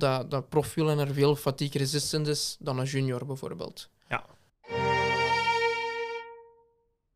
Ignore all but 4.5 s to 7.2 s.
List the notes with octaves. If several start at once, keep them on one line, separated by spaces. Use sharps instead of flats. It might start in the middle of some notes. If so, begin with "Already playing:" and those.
F2 C3 G3 A#4